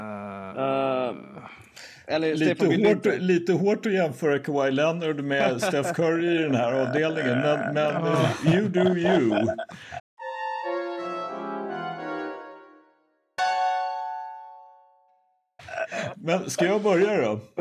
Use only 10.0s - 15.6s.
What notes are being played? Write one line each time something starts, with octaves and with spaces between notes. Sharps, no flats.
C5 A5 A#5
F4 C#5
B1 F3 F#3 E5
F3 G#3 C#4 E4 G4
E2 F4 F#5
D#4 F4 G4 A#4 B4 C#5
C#5 F#5 A5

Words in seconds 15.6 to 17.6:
Men ska jag börja då?